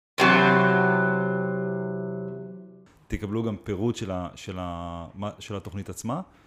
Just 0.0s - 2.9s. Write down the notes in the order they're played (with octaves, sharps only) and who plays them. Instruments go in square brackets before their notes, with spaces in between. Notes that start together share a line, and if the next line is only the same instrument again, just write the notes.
[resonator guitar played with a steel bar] E2 C3 F#3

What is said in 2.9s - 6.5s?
תקבלו גם פירוט של, ה, של, ה, של התוכנית עצמה.